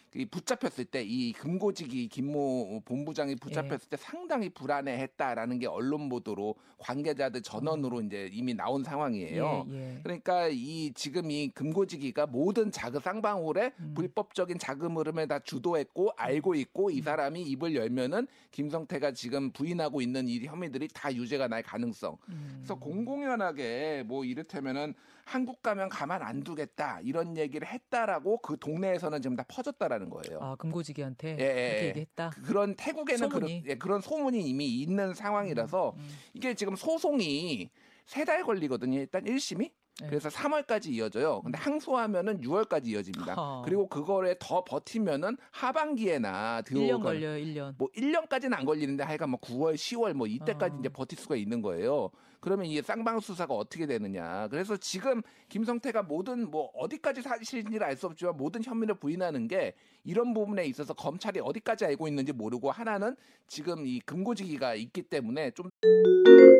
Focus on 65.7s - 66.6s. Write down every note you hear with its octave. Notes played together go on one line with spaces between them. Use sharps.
F#3 A4
F#4
A#3 C#4 F4 F#4 A#4
C5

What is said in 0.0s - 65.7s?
붙잡혔을 때 이 금고지기 김모 본부장이 붙잡혔을 때 상당히 불안해했다라는 게 언론 보도로 관계자들 전원으로 이제 이미 나온 상황이에요. 예, 예. 그러니까 이 지금 이 금고지기가 모든 자금 쌍방울의 음. 불법적인 자금 흐름을 다 주도했고 알고 있고 이 사람이 입을 열면은 김성태가 지금 부인하고 있는 이 혐의들이 다 유죄가 날 가능성. 음. 그래서 공공연하게 뭐 이를테면은 한국 가면 가만 안 두겠다 이런 얘기를 했다라고 그 동네에서는 지금 다 퍼졌다라는 거예요. 아 금고지기한테 예, 예, 그렇게 예. 얘기했다. 그- 그런 태국에는 소문이. 음, 그런, 예, 그런 소문이 이미 있는 상황이라서 이게 지금 소송이 세 달 걸리거든요. 일단 1심이. 네. 그래서 3월까지 이어져요. 근데 항소하면은 6월까지 이어집니다. 허. 그리고 그거에 더 버티면은 하반기에나 들어오거나 1년 걸려요, 1년. 뭐 1년까지는 안 걸리는데 하여간 뭐 9월, 10월 뭐 이때까지 어. 이제 버틸 수가 있는 거예요. 그러면 이게 쌍방 수사가 어떻게 되느냐. 그래서 지금 김성태가 모든 뭐 어디까지 사실인지를 알수 없지만 모든 혐의를 부인하는 게 이런 부분에 있어서 검찰이 어디까지 알고 있는지 모르고 하나는 지금 이 금고지기가 있기 때문에 좀